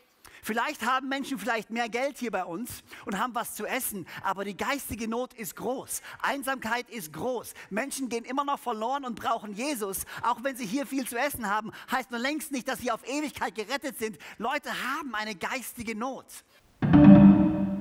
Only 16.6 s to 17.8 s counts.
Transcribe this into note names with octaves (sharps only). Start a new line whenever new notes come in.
F3
D4
G3
D#4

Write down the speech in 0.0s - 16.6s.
Vielleicht haben Menschen vielleicht mehr Geld hier bei uns und haben was zu essen, aber die geistige Not ist groß. Einsamkeit ist groß. Menschen gehen immer noch verloren und brauchen Jesus. Auch wenn sie hier viel zu essen haben, heißt nur längst nicht, dass sie auf Ewigkeit gerettet sind. Leute haben eine geistige Not.